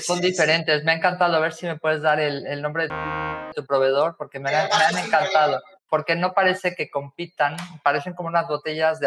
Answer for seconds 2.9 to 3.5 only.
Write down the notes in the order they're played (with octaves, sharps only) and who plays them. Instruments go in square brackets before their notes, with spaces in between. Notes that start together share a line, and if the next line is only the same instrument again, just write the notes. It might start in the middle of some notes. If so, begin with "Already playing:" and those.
Already playing: [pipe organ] D#2 D#3 [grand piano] C4
[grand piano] D#4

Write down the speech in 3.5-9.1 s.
tu proveedor porque me, me han encantado porque no parece que compitan, parecen como unas botellas de